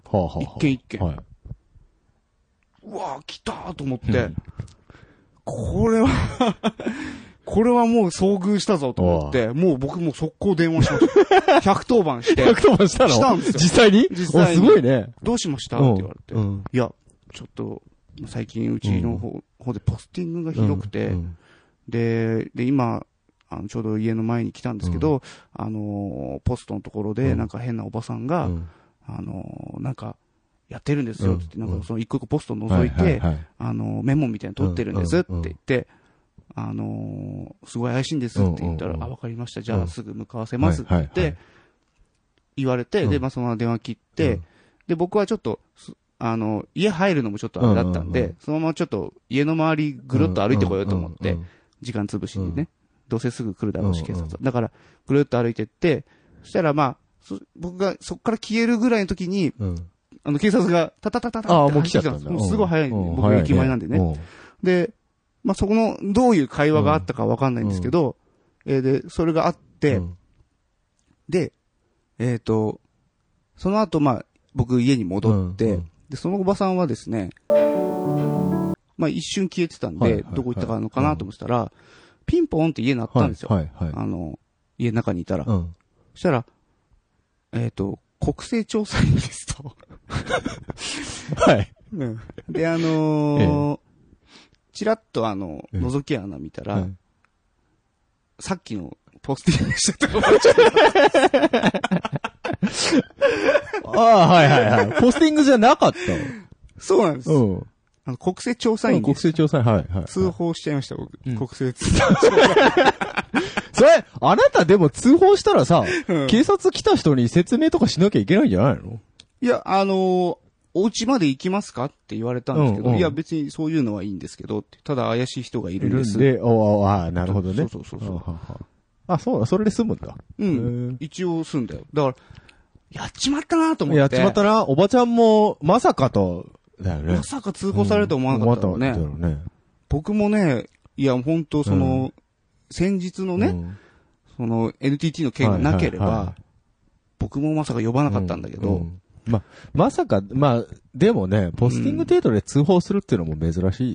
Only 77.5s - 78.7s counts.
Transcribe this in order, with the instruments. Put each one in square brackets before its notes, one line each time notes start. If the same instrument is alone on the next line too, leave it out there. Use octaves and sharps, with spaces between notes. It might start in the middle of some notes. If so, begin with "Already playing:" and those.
Already playing: [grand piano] A3 [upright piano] D5
[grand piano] D4
F#3
F#3
D3
A3
F#2
E4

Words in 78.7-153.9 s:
まあ一瞬消えてたんで、どこ行ったかのかなと思ってたら、ピンポンって家鳴ったんですよ。あの、家の中にいたら。うん。そしたら、えっ、と、国勢調査員ですと。はい。で、あのーちらっとあの、ええ覗き穴見たら、はいさっきのポスティングしてたおばちゃん。ああ、はいはいはい。ポスティングじゃなかった。そうなんです。うん。国勢調査員国に勢調査員、はいはい。通報しちゃいました、僕。うん国勢通それ、あなたでも通報したらさ、うん警察来た人に説明とかしなきゃいけないんじゃないの？いや、あのーお家まで行きますかって言われたんですけど、うんうんいや、別にそういうのはいいんですけどただ怪しい人がいるんです。で、おああ、なるほどね。そうそうそうあそうだ、それで済むんだ。うへんー。一応すんだよ。だから、やっちまったなと思って。やっちまったな。おばちゃんも、まさかと、だよね。まさか通報されると思わなかったのね。うんね。僕もね、いや、本当その、先日のね、うん その NTT の件がなければ、はいはいはい 僕もまさか呼ばなかったんだけど、うんま、まさか、まあ、でもね、ポスティング程度で通報するっていうのも珍しい。